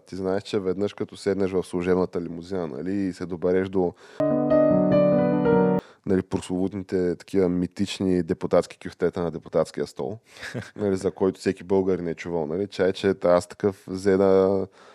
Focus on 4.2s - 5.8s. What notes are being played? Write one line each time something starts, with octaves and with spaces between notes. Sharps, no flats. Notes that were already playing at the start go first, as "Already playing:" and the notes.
Already playing: D3 D#5
B3
D4 D#5
F#3
D3 D5
B3
B4
D4
A#4
F#3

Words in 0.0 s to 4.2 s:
Ти знаеш, че веднъж като седнеш в служебната лимузина нали, и се добереш до